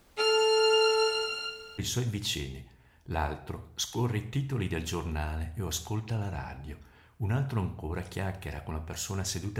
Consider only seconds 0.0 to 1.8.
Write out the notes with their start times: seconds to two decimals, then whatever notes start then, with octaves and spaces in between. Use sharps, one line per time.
0.18 A4 F6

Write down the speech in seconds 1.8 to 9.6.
i suoi vicini. L'altro scorre i titoli del giornale e ascolta la radio. Un altro ancora chiacchiera con la persona seduta